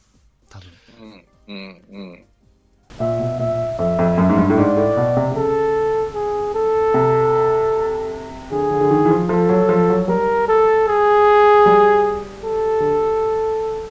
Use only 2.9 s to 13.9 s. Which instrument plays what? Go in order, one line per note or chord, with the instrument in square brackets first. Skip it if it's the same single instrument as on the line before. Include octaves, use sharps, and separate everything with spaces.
[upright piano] A#2 [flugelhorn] E5
[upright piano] B2
[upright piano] A#2 [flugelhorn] E5
[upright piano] F2 [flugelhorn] E5
[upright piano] F2
F#2
G#2
G2
A2
[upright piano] G#2 [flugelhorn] D5
[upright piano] A2
B2
C3
C3
[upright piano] C#3 [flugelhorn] A4
[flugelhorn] G#4
A4
[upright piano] C3
[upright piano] D3 [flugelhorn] G#4
[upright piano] D3
D3
D#3
E3
F3
[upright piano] F3 [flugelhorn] A4
[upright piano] F#3
F3
F#3
[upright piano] G3 [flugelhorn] A#4
[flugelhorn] A4
G#4
[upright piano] G3
[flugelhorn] A4
[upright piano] D3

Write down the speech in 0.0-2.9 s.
多分。うん、うん、うん。